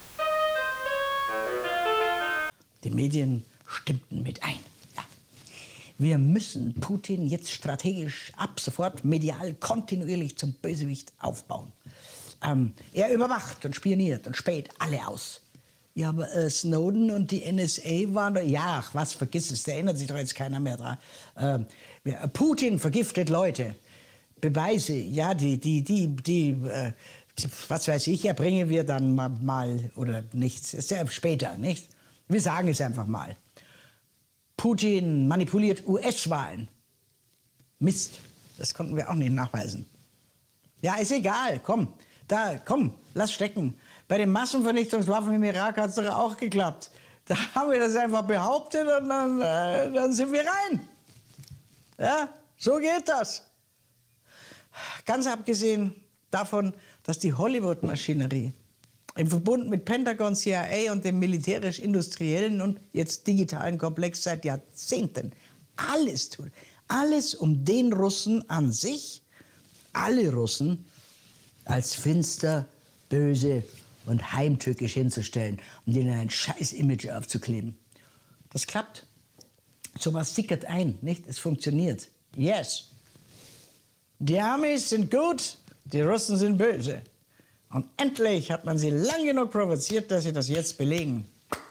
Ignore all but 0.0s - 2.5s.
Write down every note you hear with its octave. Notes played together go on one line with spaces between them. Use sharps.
D#5
C5
C#5
A2
B2
F4
A4
F4
D#4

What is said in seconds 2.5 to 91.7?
die Medien stimmten mit ein. Ja. Wir müssen Putin jetzt strategisch ab sofort medial kontinuierlich zum Bösewicht aufbauen. Ähm, er überwacht und spioniert und späht alle aus. Ja, aber äh, Snowden und die NSA waren da, ja, ach, was, vergiss es, da erinnert sich doch jetzt keiner mehr dran. Ähm, Putin vergiftet Leute. Beweise, ja, die, die, die, die, äh, was weiß ich, erbringen wir dann mal, mal oder nichts, ist ja später, nicht? Wir sagen es einfach mal. Putin manipuliert US-Wahlen. Mist, das konnten wir auch nicht nachweisen. Ja, ist egal, komm, da, komm, lass stecken. Bei den Massenvernichtungswaffen im Irak hat es doch auch geklappt. Da haben wir das einfach behauptet und dann, äh, dann sind wir rein. Ja, so geht das. Ganz abgesehen davon, dass die Hollywood-Maschinerie im Verbund mit Pentagon, CIA und dem militärisch-industriellen und jetzt digitalen Komplex seit Jahrzehnten alles tut. Alles um den Russen an sich, alle Russen, als finster, böse und heimtückisch hinzustellen und ihnen ein scheiß Image aufzukleben. Das klappt. Sowas sickert ein, nicht? Es funktioniert. Yes. Die Amis sind gut, die Russen sind böse. Und endlich hat man sie lang genug provoziert, dass sie das jetzt belegen.